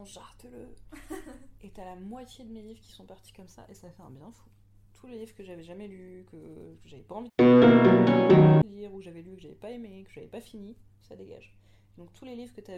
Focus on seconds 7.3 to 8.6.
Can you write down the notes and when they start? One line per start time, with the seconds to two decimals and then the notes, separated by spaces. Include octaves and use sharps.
7.39 B2 B3
7.62 A#3 E4
7.84 F#3 G3
8.07 C#4
8.29 D#3 F#3